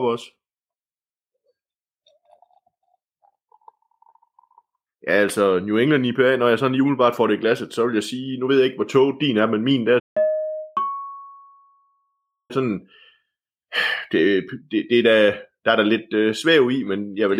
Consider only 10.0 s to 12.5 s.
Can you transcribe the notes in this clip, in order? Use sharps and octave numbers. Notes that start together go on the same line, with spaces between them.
D#5
C#6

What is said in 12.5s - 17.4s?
sådan, det, det, det er da, der er der lidt øh, svæv i, men jeg vil